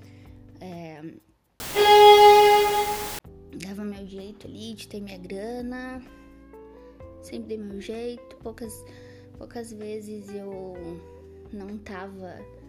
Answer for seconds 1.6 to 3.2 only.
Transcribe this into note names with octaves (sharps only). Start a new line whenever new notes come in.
G#4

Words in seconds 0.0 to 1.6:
É,